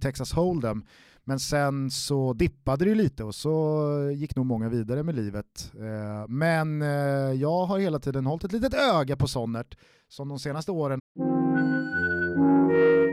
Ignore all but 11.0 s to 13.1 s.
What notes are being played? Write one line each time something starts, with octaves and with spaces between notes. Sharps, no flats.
D#3 F3 C4
F#6
F2
F#2 E3 C#4
A#4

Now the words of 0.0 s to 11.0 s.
Texas Hold'em. Men sen så dippade det lite och så gick nog många vidare med livet. Eh, men eh, jag har hela tiden hållit ett litet öga på Sonnert som de senaste åren